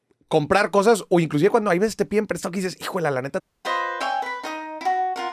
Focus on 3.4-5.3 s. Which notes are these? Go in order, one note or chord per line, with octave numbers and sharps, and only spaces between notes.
F4 B4 C5 D#5
C#5 E5 G5 G#5
B4 B5
D#4 D#5 D#6
E4 F#4
F4 A#4 F#5